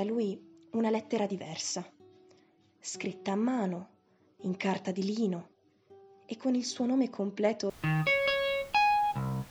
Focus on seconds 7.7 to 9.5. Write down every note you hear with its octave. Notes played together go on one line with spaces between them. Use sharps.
D#3
C#5
C#5
G#5
C2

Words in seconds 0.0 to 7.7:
lui una lettera diversa scritta a mano, in carta di lino e con il suo nome completo